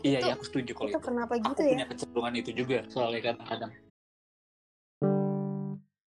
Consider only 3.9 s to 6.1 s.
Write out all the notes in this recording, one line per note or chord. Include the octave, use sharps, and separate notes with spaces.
D3 G3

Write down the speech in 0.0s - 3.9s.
Iya, itu iya aku setuju kalau itu itu. kenapa Aku gitu ya? punya kecenderungan itu juga soalnya kadang-kadang.